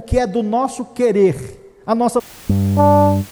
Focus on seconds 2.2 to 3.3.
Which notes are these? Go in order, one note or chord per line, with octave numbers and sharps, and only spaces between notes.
G2
D4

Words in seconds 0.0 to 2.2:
que é do nosso querer, a nossa